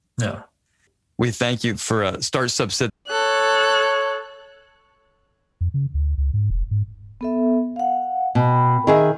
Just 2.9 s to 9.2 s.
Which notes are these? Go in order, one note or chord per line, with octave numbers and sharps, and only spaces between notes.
A4 C#5 F#6
F2
C#3
D2
C#2
G#2
E1
G#2
B3 A4 E5
F5 F#5
B2 G5 B5
D#3 G#4 E5